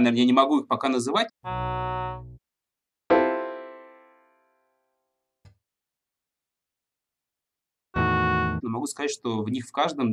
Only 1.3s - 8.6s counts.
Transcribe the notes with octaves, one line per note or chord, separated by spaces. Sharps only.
B1 F#3
C4 E4 F4 G4 A4
E2 A2 D#3 F#4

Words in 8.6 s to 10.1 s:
но могу сказать, что в них в каждом